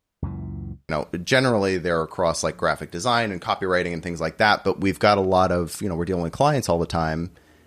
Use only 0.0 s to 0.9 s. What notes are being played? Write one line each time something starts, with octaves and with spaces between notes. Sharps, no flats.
C#2 F#2 A#2 E3